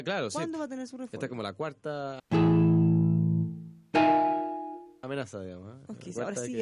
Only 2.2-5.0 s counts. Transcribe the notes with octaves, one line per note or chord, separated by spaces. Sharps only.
A2 E3 E4 G#4 A4
D#4 F4 A#4 E5 G#5